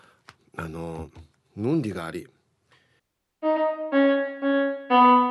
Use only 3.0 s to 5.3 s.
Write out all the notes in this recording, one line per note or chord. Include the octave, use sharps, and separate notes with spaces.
D#4
C#4
C#4
B3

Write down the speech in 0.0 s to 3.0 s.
あのヌンディがあり